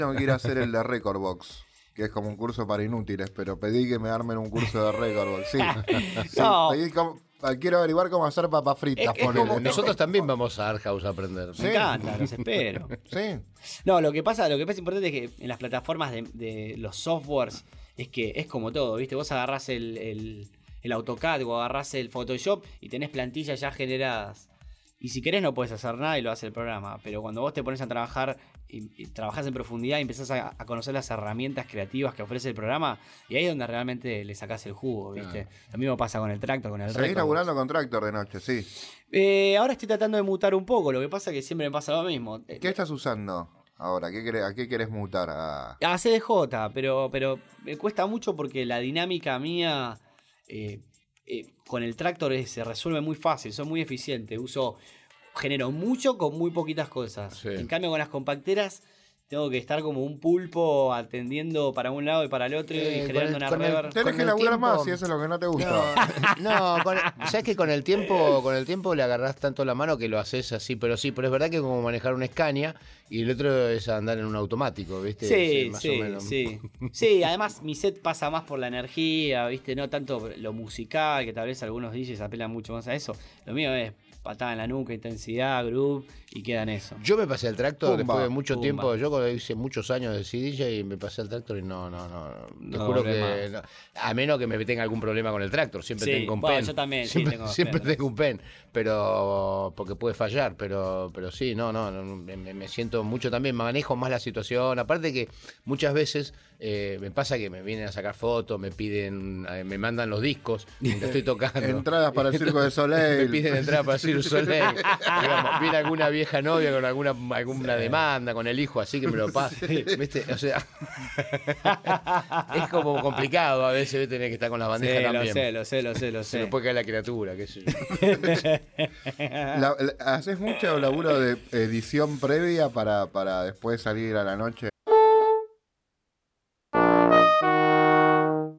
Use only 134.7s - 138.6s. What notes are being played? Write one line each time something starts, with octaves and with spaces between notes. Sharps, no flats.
A4
A#1 D4
D#5
D#3 F#4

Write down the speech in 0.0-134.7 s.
tengo que ir a hacer el de Record Box, que es como un curso para inútiles, pero pedí que me armen un curso de Record Box. Sí. Sí, No. pedí cómo- quiero averiguar cómo hacer papas fritas, Es- es ponele. como- Nosotros también vamos a Arthouse a aprender. me encanta, los espero. Sí. No, lo que pasa, lo que pasa importante es que en las plataformas de, de los softwares es que es como todo, ¿viste? Vos agarrás el, el, el AutoCAD o agarrás el Photoshop y tenés plantillas ya generadas. Y si querés no puedes hacer nada y lo hace el programa. Pero cuando vos te pones a trabajar y, y trabajás en profundidad y empezás a, a conocer las herramientas creativas que ofrece el programa, y ahí es donde realmente le sacás el jugo, ¿viste? Lo mismo pasa con el tractor, con el Seguís laburando con Tractor de noche, sí. Eh, ahora estoy tratando de mutar un poco, lo que pasa es que siempre me pasa lo mismo. ¿Qué estás usando ahora? ¿Qué querés- ¿A qué querés mutar? A... A CDJ, pero, pero me cuesta mucho porque la dinámica mía eh, eh, con el tractor es- se resuelve muy fácil, soy muy eficiente. Uso, genero mucho con muy poquitas cosas. Sí. En cambio, con las compacteras tengo que estar como un pulpo atendiendo para un lado y para el otro Eh, y con generando el- una con el- reverb. Tenés que laburar tiempo- más y eso es lo que no te gusta. No, con, sabes que con el tiempo, con el tiempo le agarrás tanto la mano que lo haces así, pero sí, pero es verdad que es como manejar una Scania y el otro es andar en un automático, ¿viste? Sí, más sí, o menos. sí. Sí, además mi set pasa más por la energía, ¿viste? No tanto lo musical, que tal vez algunos DJs apelan mucho más a eso. Lo mío es patada en la nuca, intensidad, groove y queda en eso. Yo me pasé al tractor Pumba, después de mucho pumba. tiempo. Yo cuando hice muchos años de CDJ y me pasé al tractor y no, no, no. Te No juro que. no. a menos que me tenga algún problema con el tractor. Siempre Sí, tengo un bueno, pen. yo también, sí, Siempre, tengo siempre pen. tengo un pen. Pero. Porque puede fallar. Pero, pero sí, no, no. no, me, me- me siento mucho también. Manejo más la situación. Aparte que muchas veces eh, me pasa que me vienen a sacar fotos, me piden. eh, me mandan los discos mientras estoy tocando. Entradas para el Circo de Me Soleil. piden entrada para el Circo du Soleil. Digamos, viene alguna vieja novia con alguna, alguna demanda, con el hijo, así que me lo pasa. ¿Viste? O sea, es como complicado a veces tener que estar con las bandejas Sí, lo también. sé, lo sé, lo sé, lo Se sé. puede caer la criatura, qué sé yo. La- la- ¿Haces mucho laburo de edición previa para, para después salir a la noche